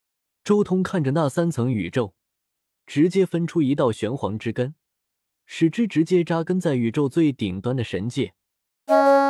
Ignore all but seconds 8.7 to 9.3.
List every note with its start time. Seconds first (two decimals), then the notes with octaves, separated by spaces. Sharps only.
8.89 C#4 D#5
9.05 C#5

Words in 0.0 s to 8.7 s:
周通看着那三层宇宙，直接分出一道玄黄之根，使之直接扎根在宇宙最顶端的神界，